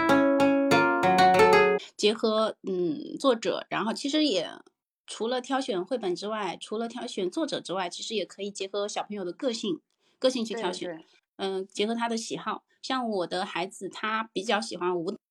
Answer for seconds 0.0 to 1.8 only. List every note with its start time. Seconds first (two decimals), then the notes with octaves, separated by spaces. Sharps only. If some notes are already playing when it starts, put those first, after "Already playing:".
Already playing: E4
0.09 C#4
0.40 C#4
0.71 A#3 F4
1.03 F#3
1.18 F#4
1.34 F#3 A4
1.53 G#4